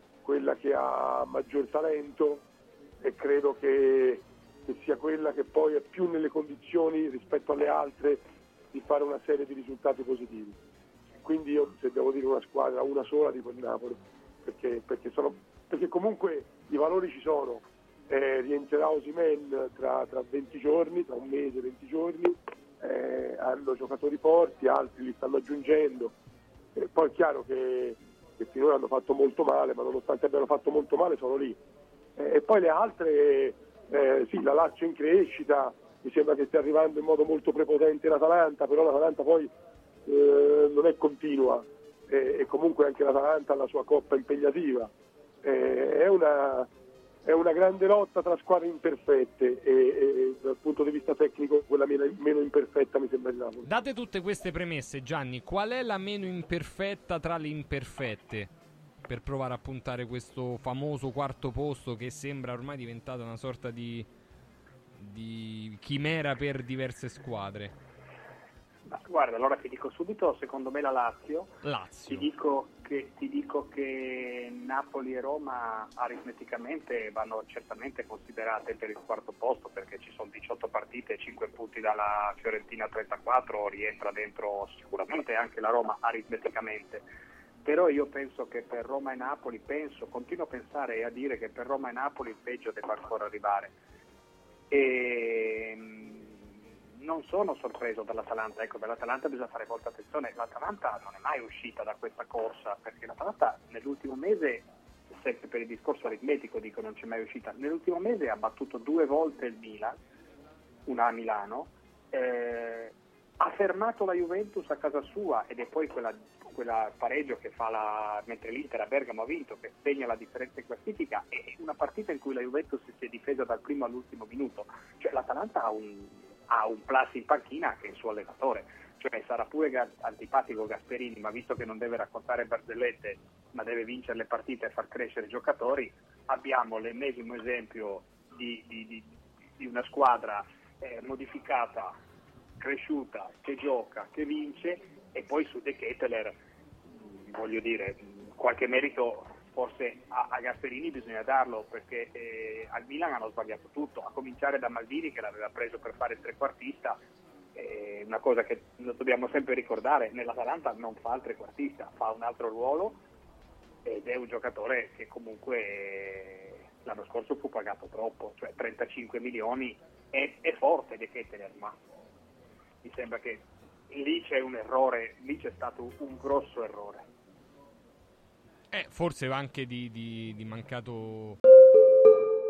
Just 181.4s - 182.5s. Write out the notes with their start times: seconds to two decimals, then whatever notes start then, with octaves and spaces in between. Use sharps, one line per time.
181.44 C5
181.74 A4
182.05 A4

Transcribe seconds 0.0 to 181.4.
quella che ha maggior talento e credo che, che sia quella che poi è più nelle condizioni rispetto alle altre di fare una serie di risultati positivi. Quindi io se devo dire una squadra, una sola dico il Napoli, perché, perché, sono, perché comunque i valori ci sono. Eh, rientrerà Osimen tra, tra 20 giorni, tra un mese, 20 giorni, eh, hanno giocatori forti, altri li stanno aggiungendo. Eh, poi è chiaro che, che finora hanno fatto molto male, ma nonostante abbiano fatto molto male sono lì. Eh, e poi le altre, eh, sì, la Lazio in crescita, mi sembra che stia arrivando in modo molto prepotente l'Atalanta, però l'Atalanta poi eh, non è continua e, comunque anche l'Atalanta ha la sua coppa impegnativa. È, una, è una grande lotta tra squadre imperfette e, e dal punto di vista tecnico quella meno, meno imperfetta mi sembra il Napoli. Date tutte queste premesse, Gianni, qual è la meno imperfetta tra le imperfette? Per provare a puntare questo famoso quarto posto che sembra ormai diventata una sorta di, di chimera per diverse squadre. Guarda, allora ti dico subito, secondo me la Lazio. Lazio. Ti dico che, ti dico che Napoli e Roma aritmeticamente vanno certamente considerate per il quarto posto perché ci sono 18 partite, 5 punti dalla Fiorentina 34, rientra dentro sicuramente anche la Roma aritmeticamente. Però io penso che per Roma e Napoli, penso, continuo a pensare e a dire che per Roma e Napoli il peggio debba ancora arrivare. E, non sono sorpreso dall'Atalanta, ecco, per l'Atalanta bisogna fare molta attenzione, l'Atalanta non è mai uscita da questa corsa, perché l'Atalanta nell'ultimo mese, sempre per il discorso aritmetico dico non c'è mai uscita, nell'ultimo mese ha battuto due volte il Milan, una a Milano, eh, ha fermato la Juventus a casa sua ed è poi quella, quella pareggio che fa la, mentre l'Inter a Bergamo ha vinto, che segna la differenza in classifica, è una partita in cui la Juventus si è difesa dal primo all'ultimo minuto, cioè l'Atalanta ha un ha un plus in panchina che il suo allenatore. Cioè sarà pure antipatico Gasperini, ma visto che non deve raccontare barzellette, ma deve vincere le partite e far crescere i giocatori, abbiamo l'ennesimo esempio di, di, di, di una squadra eh, modificata, cresciuta, che gioca, che vince e poi su De Ketteler, mh, voglio dire, qualche merito forse a, a Gasperini bisogna darlo perché eh, al Milan hanno sbagliato tutto, a cominciare da Maldini che l'aveva preso per fare il trequartista, eh, una cosa che dobbiamo sempre ricordare, nell'Atalanta non fa il trequartista, fa un altro ruolo ed è un giocatore che comunque eh, l'anno scorso fu pagato troppo, cioè 35 milioni è, è forte De Ketteler, ma mi sembra che lì c'è un errore, lì c'è stato un grosso errore. Eh, forse anche di, di, di mancato,